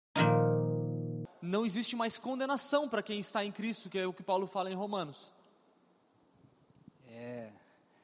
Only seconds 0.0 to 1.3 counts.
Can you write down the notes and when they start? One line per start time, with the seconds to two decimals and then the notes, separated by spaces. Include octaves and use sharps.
0.15 A#2 D#3 F3 D#4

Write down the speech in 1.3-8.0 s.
não existe mais condenação para quem está em Cristo, que é o que Paulo fala em Romanos. É,